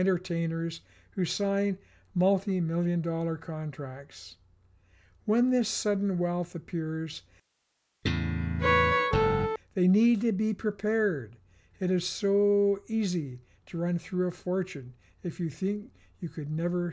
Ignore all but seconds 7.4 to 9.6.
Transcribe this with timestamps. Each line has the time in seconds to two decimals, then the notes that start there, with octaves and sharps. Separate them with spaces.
8.05 E2 A2 C#3
8.61 B4 C#5
9.13 F#1 G#2 A4